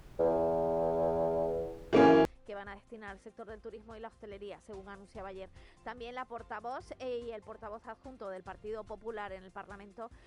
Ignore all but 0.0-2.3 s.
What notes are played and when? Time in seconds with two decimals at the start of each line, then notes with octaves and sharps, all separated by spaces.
0.19 E2
1.93 F#2 E3 A#3 C#4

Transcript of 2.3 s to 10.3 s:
que van a destinar al sector del turismo y la hostelería, según anunciaba ayer. También la portavoz eh, y el portavoz adjunto del Partido Popular en el Parlamento